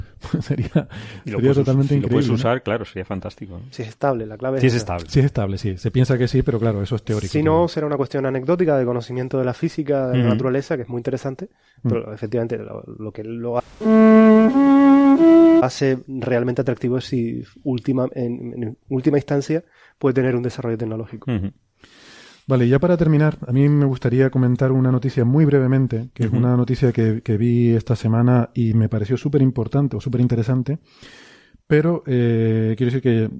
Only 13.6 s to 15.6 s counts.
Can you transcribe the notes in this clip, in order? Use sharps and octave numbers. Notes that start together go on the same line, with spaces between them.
A3
C#4
E4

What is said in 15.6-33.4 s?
hace realmente atractivo es si última, en, en última instancia puede tener un desarrollo tecnológico. Vale, ya para terminar, a mí me gustaría comentar una noticia muy brevemente, que es una noticia que, que vi esta semana y me pareció súper importante o súper interesante. Pero eh, quiero decir que,